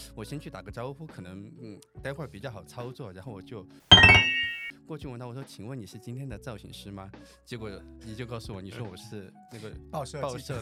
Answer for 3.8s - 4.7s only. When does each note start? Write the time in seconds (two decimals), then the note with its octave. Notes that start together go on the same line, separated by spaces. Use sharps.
3.92 G7
3.97 A#6
4.03 E7
4.09 C#7
4.15 F7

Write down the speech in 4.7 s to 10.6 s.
过去问他，我说请问你是今天的造型师吗？结果你就告诉我，你说我是那个 报社报记者。